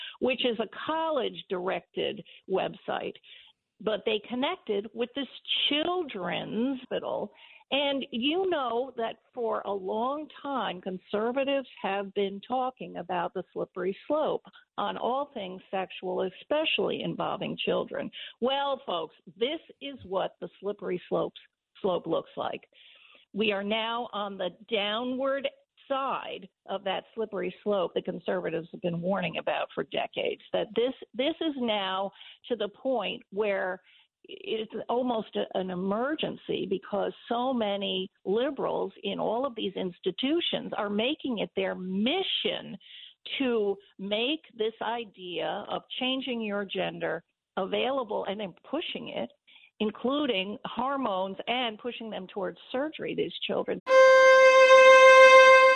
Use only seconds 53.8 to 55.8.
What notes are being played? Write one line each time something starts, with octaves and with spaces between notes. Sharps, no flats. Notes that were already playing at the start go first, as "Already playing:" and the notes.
C5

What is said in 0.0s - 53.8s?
which is a college directed website but they connected with this children's hospital. And you know that for a long time, conservatives have been talking about the slippery slope on all things sexual, especially involving children. Well, folks, this is what the slippery slopes, slope looks like. We are now on the downward side of that slippery slope the conservatives have been warning about for decades. That this this is now to the point where it's almost a, an emergency because so many liberals in all of these institutions are making it their mission to make this idea of changing your gender available and then pushing it including hormones and pushing them towards surgery, these children.